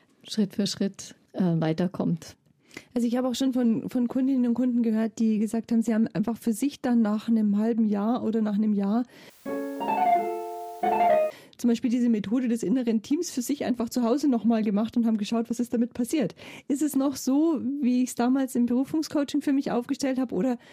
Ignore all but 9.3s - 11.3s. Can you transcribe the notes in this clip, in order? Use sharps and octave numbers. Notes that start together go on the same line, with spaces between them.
C#4 A4
A#5
A5
F#5
F5
F4 A4
F4 A4 F#5
A5
F5
D#5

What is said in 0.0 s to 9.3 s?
Schritt für Schritt äh, weiterkommt. Also ich habe auch schon von, von Kundinnen und Kunden gehört, die gesagt haben, sie haben einfach für sich dann nach einem halben Jahr oder nach einem Jahr